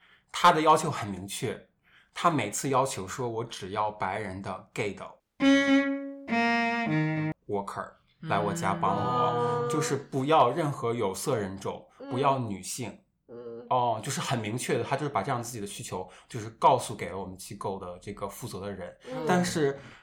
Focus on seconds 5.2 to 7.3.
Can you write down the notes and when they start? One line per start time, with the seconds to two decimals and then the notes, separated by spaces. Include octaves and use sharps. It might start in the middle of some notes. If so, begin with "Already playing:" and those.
5.41 C#4
6.30 A#3
6.90 D#3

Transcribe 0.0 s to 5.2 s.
他的要求很明确。他每次要求说，我只要白人的 gay 的